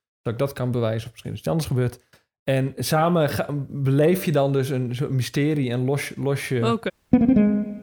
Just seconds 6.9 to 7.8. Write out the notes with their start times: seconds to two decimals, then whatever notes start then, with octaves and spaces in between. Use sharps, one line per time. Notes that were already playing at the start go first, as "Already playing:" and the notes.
7.13 B3
7.21 A#3
7.28 C4
7.36 G#3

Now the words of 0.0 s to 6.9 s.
Zodat ik dat kan bewijzen of misschien is het anders gebeurd. En samen ga- beleef je dan dus een soort mysterie en los, los je